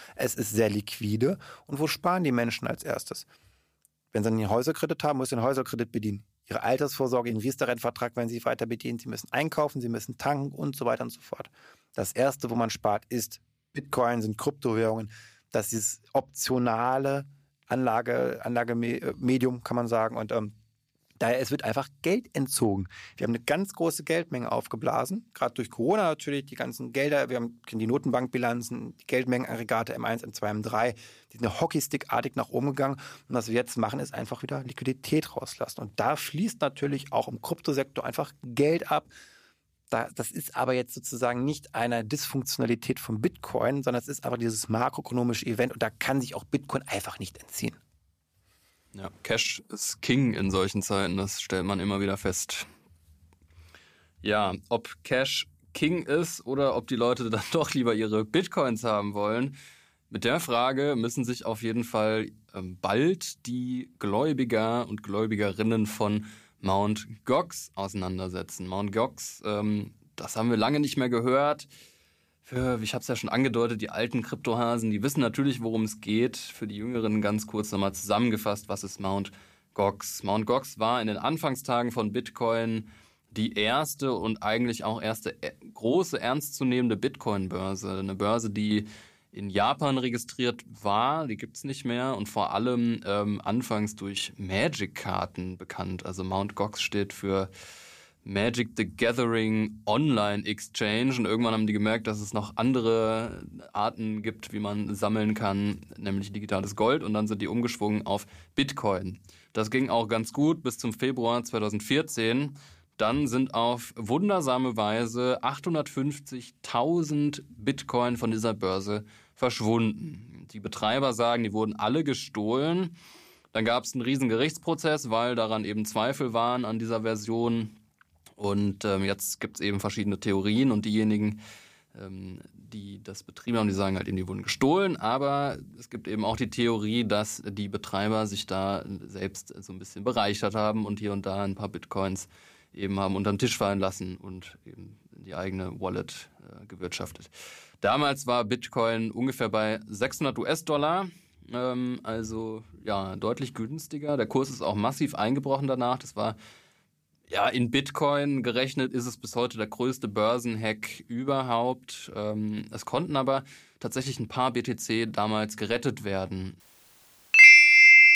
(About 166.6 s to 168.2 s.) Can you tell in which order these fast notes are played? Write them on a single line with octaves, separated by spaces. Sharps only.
E7 C7 D7